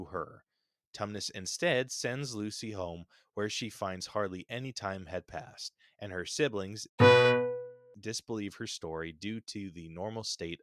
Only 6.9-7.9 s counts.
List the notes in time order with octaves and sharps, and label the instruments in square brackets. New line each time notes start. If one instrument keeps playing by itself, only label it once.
[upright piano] B2 B3 [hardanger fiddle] B4